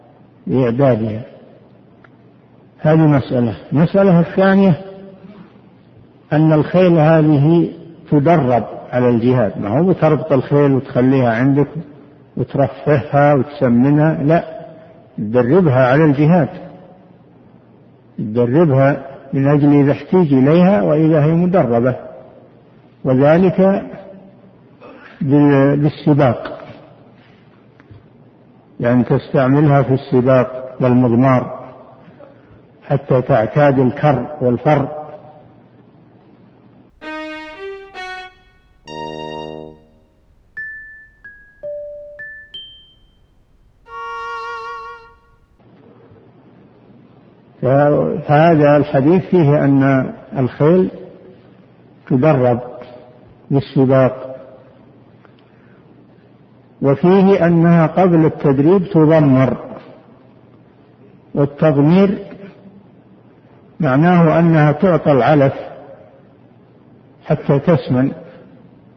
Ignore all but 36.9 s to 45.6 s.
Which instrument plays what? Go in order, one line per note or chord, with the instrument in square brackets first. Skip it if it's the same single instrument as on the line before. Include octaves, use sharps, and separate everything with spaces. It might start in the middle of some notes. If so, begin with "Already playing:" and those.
[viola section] D#4
G4
F#4
[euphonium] D#2 [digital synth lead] A#5
[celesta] A6
G#6
D5
A6
G7
[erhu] A#4 [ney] C#6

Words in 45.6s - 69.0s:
فهذا الحديث فيه أن الخيل تدرب للسباق. وفيه أنها قبل التدريب تضمر. والتضمير معناه أنها تعطى العلف حتى تسمن